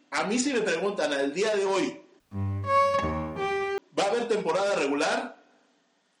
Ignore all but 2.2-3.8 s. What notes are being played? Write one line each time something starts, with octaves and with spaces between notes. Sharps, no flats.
G2
C#5
D#2
G4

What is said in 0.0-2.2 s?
a mí si me preguntan al día de hoy,